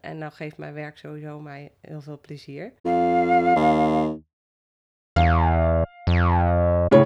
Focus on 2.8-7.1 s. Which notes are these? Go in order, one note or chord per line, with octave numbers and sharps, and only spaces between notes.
F2 F5
D#2
E2 F5
F2
A2 C#3 C#5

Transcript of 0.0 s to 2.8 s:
En nou geeft mijn werk sowieso mij heel veel plezier.